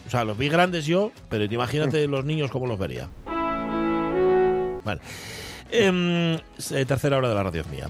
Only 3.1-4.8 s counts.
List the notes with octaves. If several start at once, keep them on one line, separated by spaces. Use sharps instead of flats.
E3 A3 C#4 E4
E4
F#4